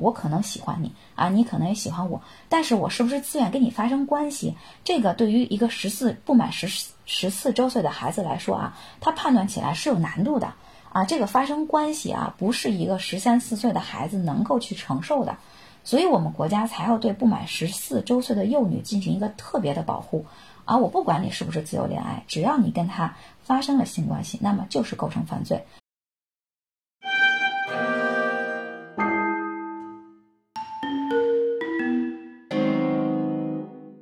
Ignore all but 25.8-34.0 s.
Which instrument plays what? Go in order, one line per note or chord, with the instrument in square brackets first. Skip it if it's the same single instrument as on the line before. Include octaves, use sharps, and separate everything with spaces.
[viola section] G5
[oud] E3 F3 B3 [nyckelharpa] A#3 G5 [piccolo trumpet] G4 [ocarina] D#5
[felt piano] G#3 E4 A5 D#6 G6 C7
[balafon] A5
C#4
A#4
E4
B3
[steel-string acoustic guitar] D#3 F#3 G#3 B3 C4